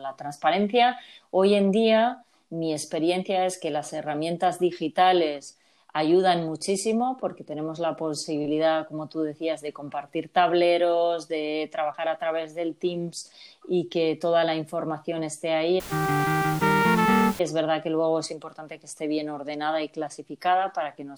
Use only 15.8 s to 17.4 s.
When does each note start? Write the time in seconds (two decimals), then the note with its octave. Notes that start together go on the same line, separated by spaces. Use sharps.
15.91 D#3 G4
16.08 D3
16.27 D#3
16.44 D#3
16.61 D#3 G3 A#4
16.85 F3 A3
16.97 A4
17.08 G3 A#3